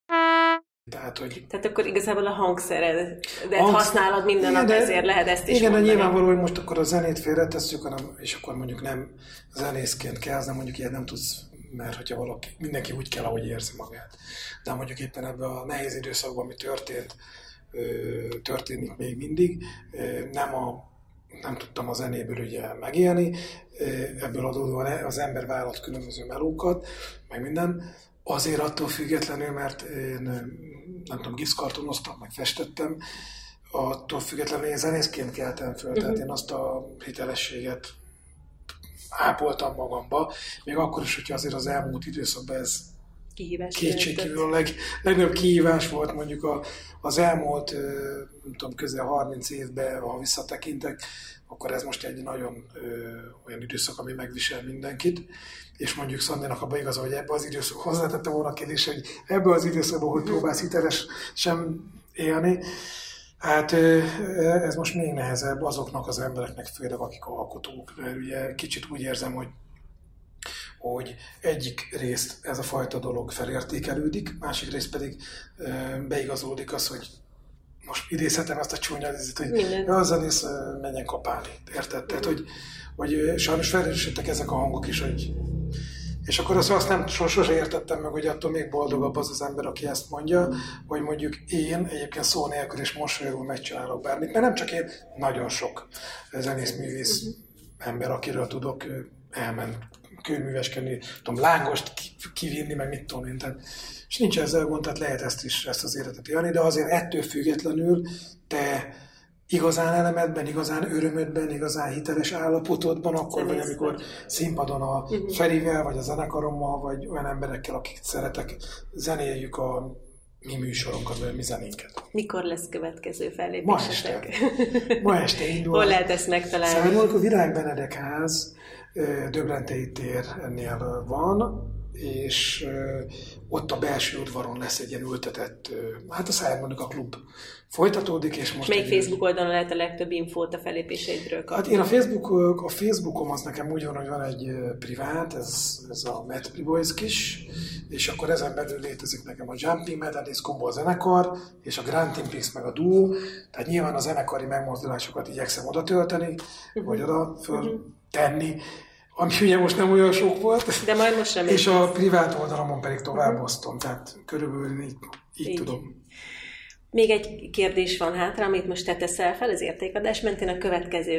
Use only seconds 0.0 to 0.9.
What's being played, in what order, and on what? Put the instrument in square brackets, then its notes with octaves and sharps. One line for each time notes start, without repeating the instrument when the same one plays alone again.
[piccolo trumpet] E4